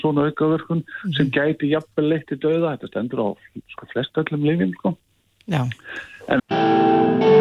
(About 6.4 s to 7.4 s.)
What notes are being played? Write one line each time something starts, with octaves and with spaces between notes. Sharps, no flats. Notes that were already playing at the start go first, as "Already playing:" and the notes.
E2 B2 F#3 A3 E4 G4
D3 G3 F#4 A4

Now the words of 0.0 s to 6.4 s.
svona aukaverkun mm sem gæti jafnvel leitt í döða, þetta stendur á sko flest öllum lifin sko. En